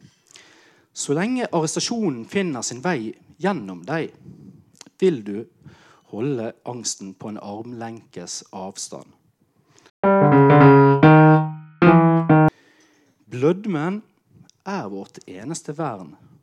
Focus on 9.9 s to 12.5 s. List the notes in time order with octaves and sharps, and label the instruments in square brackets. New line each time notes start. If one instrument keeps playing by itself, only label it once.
[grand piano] G3
D3
C#3
D3
C#3
D#3
F3
E3
D#3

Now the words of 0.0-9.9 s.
Så lenge arrestasjonen finner sin vei gjennom deg, vil du holde angsten på en armlenkes avstand.